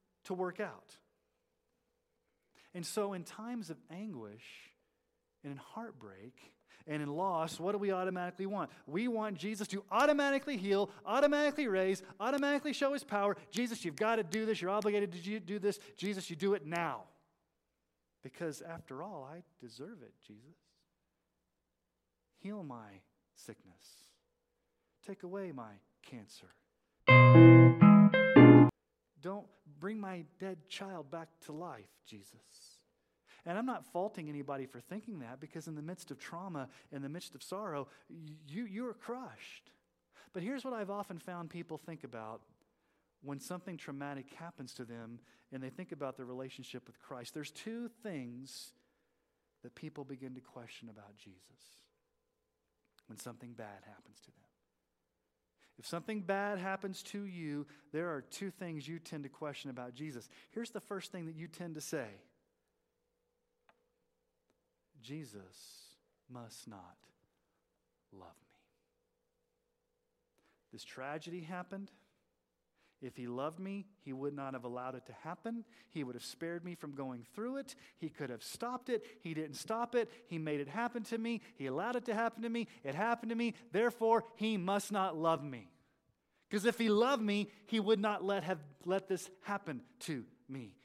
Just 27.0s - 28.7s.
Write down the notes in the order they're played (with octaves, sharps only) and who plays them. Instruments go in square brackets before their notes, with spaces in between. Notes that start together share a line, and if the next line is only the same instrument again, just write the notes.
[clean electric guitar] B2 C5
[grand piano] E3
[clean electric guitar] E3 G#3 [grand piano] E6
[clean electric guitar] C5
[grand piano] B2 G#3 [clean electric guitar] C#4 D4 F4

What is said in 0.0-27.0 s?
to work out. And so, in times of anguish and in heartbreak and in loss, what do we automatically want? We want Jesus to automatically heal, automatically raise, automatically show his power. Jesus, you've got to do this. You're obligated to do this. Jesus, you do it now. Because after all, I deserve it, Jesus. Heal my sickness. Take away my cancer.